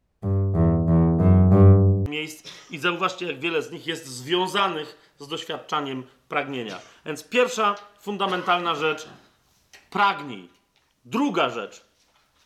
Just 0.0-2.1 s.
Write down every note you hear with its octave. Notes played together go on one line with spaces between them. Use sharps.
G2
E2
E2
F#2
G2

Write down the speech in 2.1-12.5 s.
miejsc i zauważcie, jak wiele z nich jest związanych z doświadczaniem pragnienia. Więc pierwsza fundamentalna rzecz, pragnij. Druga rzecz,